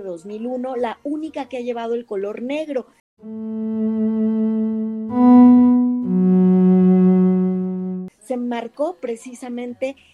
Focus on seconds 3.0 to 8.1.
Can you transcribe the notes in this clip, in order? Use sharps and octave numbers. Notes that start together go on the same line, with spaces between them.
A3
B3
F#3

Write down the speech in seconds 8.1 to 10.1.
Se marcó precisamente